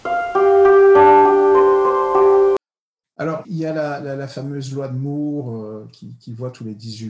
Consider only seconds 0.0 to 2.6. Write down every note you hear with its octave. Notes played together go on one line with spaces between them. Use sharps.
F5
G4
G4
D4
G4
C5
C5
G4